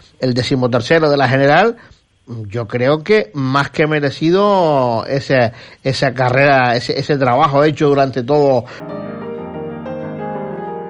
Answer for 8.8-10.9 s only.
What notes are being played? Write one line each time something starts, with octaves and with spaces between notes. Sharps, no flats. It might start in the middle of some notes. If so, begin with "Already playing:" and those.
Already playing: A#1 D#3 D#5
G#2 D5
A#3
G3 A#4
F2
D#3 A#4
A#3
D#3 C5
G#1
G#2 G#4
G3
F3
G#4
A#4